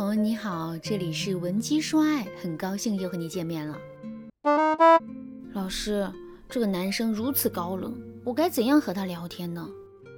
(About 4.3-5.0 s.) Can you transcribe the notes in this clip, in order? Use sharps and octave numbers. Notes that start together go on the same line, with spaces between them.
D4
D#4
E4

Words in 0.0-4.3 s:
朋友你好，这里是文姬说爱，很高兴又和你见面了。